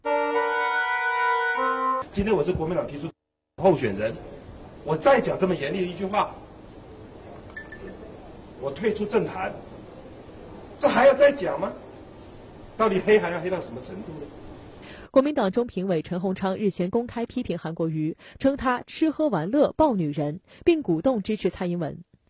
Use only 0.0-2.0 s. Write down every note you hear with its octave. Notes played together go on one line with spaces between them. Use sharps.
D4 A#4
A#4 B4 F#5
C4